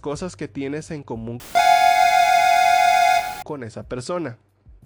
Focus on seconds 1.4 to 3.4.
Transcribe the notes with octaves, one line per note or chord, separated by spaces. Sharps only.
F5 F#5 G#5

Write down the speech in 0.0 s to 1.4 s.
cosas que tienes en común